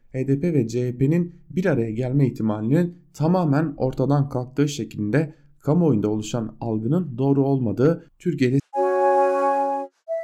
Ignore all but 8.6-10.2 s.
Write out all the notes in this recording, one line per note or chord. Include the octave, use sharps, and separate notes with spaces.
C#4 F#4 C#5 G#5
E5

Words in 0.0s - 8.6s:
HDP ve CHP'nin bir araya gelme ihtimalinin tamamen ortadan kalktığı şeklinde kamuoyunda oluşan algının doğru olmadığı, Türkiye'de